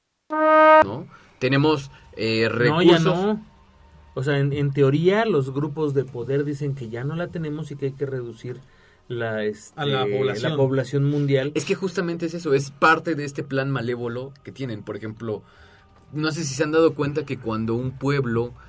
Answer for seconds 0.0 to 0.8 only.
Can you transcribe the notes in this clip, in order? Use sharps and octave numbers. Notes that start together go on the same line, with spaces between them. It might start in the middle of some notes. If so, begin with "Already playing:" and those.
D#4